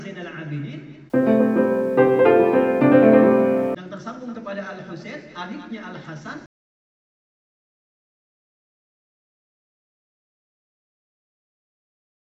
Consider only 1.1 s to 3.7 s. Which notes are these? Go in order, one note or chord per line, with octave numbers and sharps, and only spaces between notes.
C3 C4
A3
C4
G3 C4
C3 G4 C5
C5
F4 A4
G3
C4
C3 D4
C4
A3
C4
G3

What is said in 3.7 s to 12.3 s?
yang tersambung kepada Al Husain adiknya Al Hasan